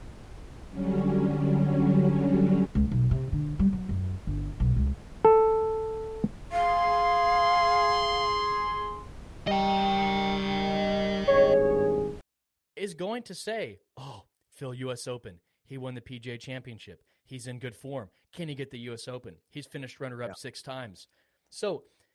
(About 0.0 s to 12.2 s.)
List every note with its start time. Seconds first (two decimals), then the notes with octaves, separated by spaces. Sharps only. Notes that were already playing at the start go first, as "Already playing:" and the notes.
0.70 D3 F#3 G3 C#4
2.75 C#2
2.92 B1
3.11 C3
3.32 D3
3.59 G3
3.73 F#3
3.89 F#2
4.27 G1
4.60 B1
4.76 C#2
5.25 A4
6.52 G#4 F5 C6
9.47 G3 D#5 G5
11.27 G#1 G2 G#4 C#5